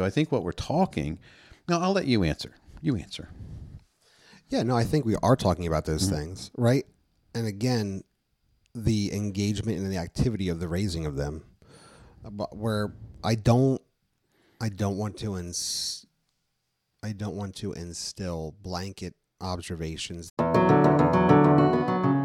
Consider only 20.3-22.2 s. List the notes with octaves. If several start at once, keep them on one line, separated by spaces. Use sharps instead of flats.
E2
F#3
D3
E2
E2
F#3
D3
E2
F#4
B3
F#3
C#3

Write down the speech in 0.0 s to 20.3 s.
I think what we're talking no i'll let you answer. You answer. Yeah, no, I think we are talking about those mm-hmm. things, right? And again, the engagement and the activity of the raising of them, But where I don't, I don't want to ins, I don't want to instill blanket observations